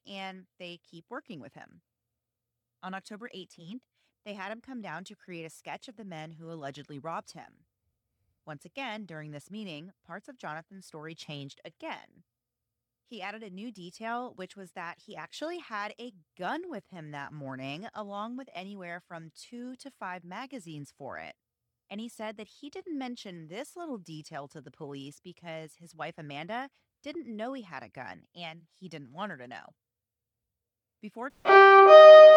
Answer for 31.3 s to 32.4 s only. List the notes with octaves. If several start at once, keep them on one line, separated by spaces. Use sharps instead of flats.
G4
D#5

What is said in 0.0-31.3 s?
and they keep working with him. On October 18th, they had him come down to create a sketch of the men who allegedly robbed him. Once again, during this meeting, parts of Jonathan's story changed again. He added a new detail, which was that he actually had a gun with him that morning, along with anywhere from two to five magazines for it. And he said that he didn't mention this little detail to the police because his wife, Amanda, didn't know he had a gun and he didn't want her to know. Before